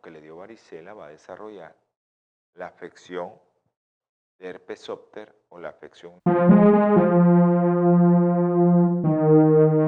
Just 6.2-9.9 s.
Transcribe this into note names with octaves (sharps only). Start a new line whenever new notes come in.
F3
G#3
G#3
F3
D#3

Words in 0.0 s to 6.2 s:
que le dio varicela va a desarrollar la afección de herpes zóster o la afección